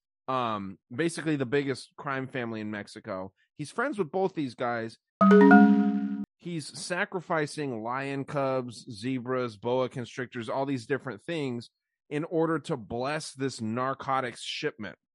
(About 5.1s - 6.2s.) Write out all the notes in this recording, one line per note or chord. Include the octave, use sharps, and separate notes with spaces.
G3
G#4
C#4
G#3